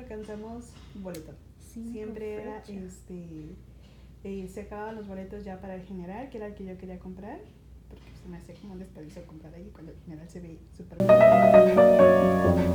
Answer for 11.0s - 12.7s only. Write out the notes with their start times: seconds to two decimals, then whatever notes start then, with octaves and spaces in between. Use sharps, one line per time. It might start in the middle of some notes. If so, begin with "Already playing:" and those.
Already playing: B1 G3 D5
11.09 A#3 D#5
11.21 E5
11.32 G3 F5
11.42 E5
11.54 F#3 D#5
11.76 A#3 D5
11.99 F#2 C#5
12.22 F#2
12.45 F2